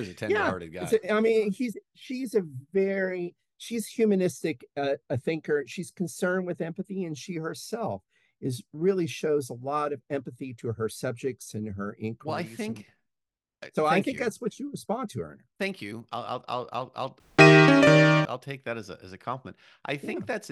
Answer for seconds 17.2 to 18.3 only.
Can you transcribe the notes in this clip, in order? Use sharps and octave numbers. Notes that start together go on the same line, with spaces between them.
D#3 G4 E5 A#6 D#7
C#4
D#3 D5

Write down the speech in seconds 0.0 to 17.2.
is a tender-hearted yeah, guy. I mean, he's she's a very she's humanistic, uh, a thinker. She's concerned with empathy, and she herself is really shows a lot of empathy to her subjects and her inquiries. Well, I think. And, so I think you. that's what you respond to, Erna. Thank you. I'll I'll I'll I'll